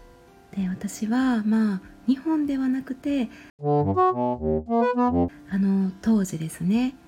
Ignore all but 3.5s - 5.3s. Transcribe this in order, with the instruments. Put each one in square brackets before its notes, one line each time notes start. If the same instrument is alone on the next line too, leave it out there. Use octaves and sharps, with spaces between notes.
[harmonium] D3
G2
F#4
B2
D#2
A#3
B4
B3
F2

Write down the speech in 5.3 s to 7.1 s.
あの当時ですね。